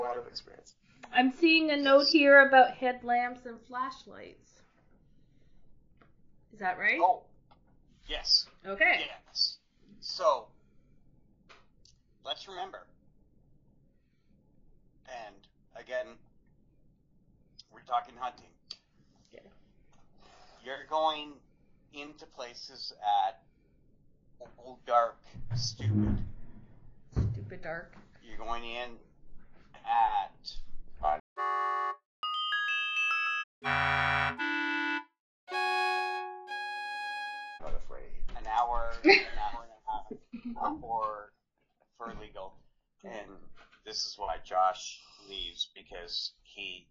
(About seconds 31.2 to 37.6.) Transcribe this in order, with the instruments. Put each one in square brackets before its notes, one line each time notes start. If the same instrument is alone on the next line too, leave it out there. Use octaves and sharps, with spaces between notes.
[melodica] F#4 G#4 D5
[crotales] D#6
G7
G#6
E7
E7
E6
E6
[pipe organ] E2 C#3 G5 C#6
D4 E4
[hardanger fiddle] F#4 G#5
G#5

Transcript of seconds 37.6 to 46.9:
not afraid. an hour, an hour and a half before for legal. And mm-hmm. this is why Josh leaves because he